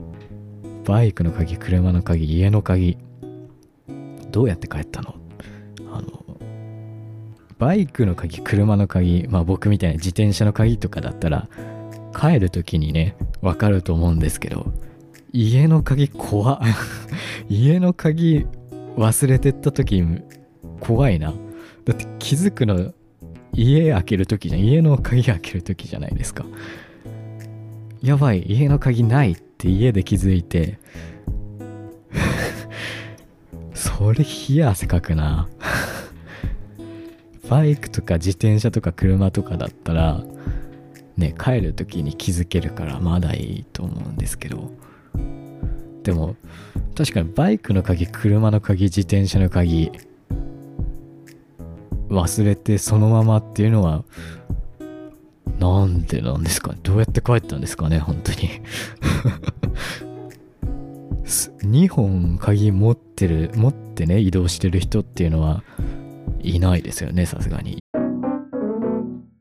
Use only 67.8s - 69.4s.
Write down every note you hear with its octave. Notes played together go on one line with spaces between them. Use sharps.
E2 B2 F#3 C#4 D#4
C4 D4
B3 C#4
G#3
A3
A#3
E2 B2 F#3 A3 B3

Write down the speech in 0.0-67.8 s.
バイクの鍵、車の鍵、家の鍵、どうやって帰ったの？あのバイクの鍵車の鍵まあ僕みたいな自転車の鍵とかだったら帰る時にねわかると思うんですけど。家の鍵怖家の鍵忘れてった時怖いな。だって気づくの家開ける時じゃん。家の鍵開ける時じゃないですか。やばい。家の鍵ないって家で気づいて。それ冷や汗かくな。バイクとか自転車とか車とかだったらね帰る時に気づけるからまだいいと思うんですけど。でも確かにバイクの鍵車の鍵自転車の鍵忘れてそのままっていうのはなんでなんですかね？どうやって帰ったんですかね？本当に。2本鍵持ってる持ってね移動してる人っていうのは いないですよねさすがに。